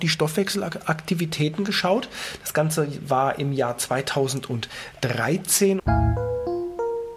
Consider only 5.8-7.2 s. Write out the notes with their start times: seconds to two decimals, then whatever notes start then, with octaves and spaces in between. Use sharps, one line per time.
5.86 A#1 D#2 A2 E4 F5 G#5
6.17 B4
6.47 F4
6.79 A#4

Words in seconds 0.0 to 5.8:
die Stoffwechselaktivitäten geschaut. Das Ganze war im Jahr 2013